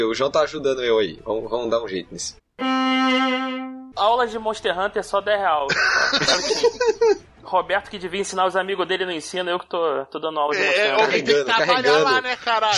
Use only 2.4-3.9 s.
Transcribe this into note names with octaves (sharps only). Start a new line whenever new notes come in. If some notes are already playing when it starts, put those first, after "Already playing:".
C4